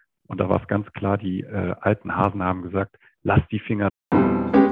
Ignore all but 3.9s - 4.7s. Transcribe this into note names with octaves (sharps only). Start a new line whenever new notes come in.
F2 B2 D3 E3 G3
G#3 B3 C#4 G4